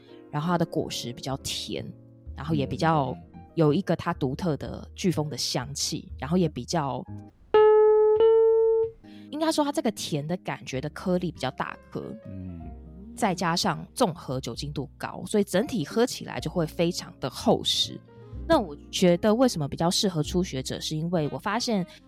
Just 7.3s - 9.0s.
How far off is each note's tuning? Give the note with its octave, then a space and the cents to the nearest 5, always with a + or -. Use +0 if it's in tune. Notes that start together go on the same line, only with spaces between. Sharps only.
A4 -45
A4 +35